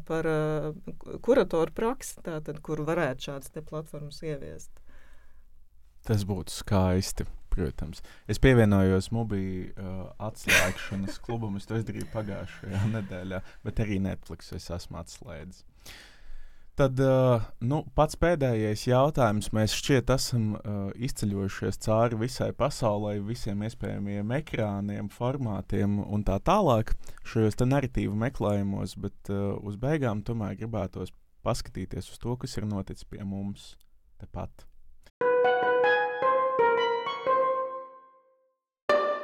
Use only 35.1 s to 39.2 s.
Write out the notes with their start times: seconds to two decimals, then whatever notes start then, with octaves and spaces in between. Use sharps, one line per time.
35.21 B4
35.44 F#5
35.63 B4
35.84 G#5
36.22 C5
36.59 A#4
36.77 B5
37.06 C#6
37.27 C5
38.89 D5